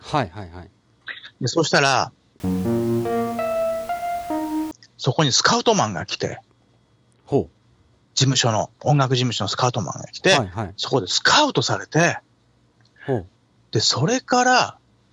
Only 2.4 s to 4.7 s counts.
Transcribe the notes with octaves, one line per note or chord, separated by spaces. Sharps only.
F#2
A#2
A#3
E5
F5
D#4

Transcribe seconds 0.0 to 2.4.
はいはいはい。で、そしたら、